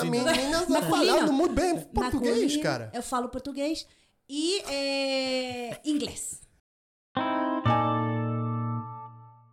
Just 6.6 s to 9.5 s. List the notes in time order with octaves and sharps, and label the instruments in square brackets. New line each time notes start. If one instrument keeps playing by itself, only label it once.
[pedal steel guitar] C4 D#4 E4
[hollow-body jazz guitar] A#2 D#4 G#5 [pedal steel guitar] A4 D5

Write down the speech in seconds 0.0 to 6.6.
Mira, meninas Masculino. falando muito bem português, Masculino, cara. Eu falo português y eh, inglés.